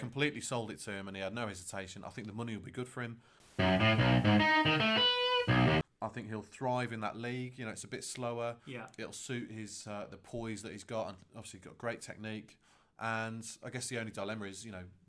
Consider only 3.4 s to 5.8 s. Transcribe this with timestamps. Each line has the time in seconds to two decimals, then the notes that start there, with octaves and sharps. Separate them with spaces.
3.59 F#2
3.80 A2
3.98 B1
4.25 G#2
4.40 D#4
4.66 D#3
4.80 A3
4.97 B4
5.48 B1
5.67 D#2